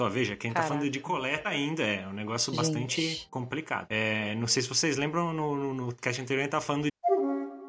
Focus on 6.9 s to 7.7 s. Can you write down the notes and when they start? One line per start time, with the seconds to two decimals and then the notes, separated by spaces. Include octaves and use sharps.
7.04 F5
7.09 G4
7.14 E4
7.20 C#4